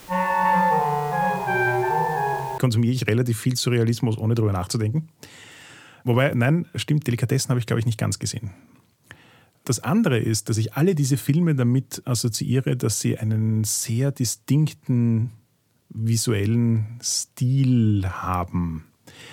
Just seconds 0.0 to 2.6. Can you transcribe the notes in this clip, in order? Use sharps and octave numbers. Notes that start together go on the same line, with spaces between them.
F#3 A5
F#3
F3
D#3
D3
F3 G#5
F#3
C#3
C3
B2 G5
B2
C3 A5
D#3
E3
D#3
C#3 G#5
C3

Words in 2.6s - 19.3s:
konsumiere ich relativ viel Surrealismus, ohne darüber nachzudenken. Wobei, nein, stimmt, Delikatessen habe ich, glaube ich, nicht ganz gesehen. Das andere ist, dass ich alle diese Filme damit assoziiere, dass sie einen sehr distinkten visuellen Stil haben.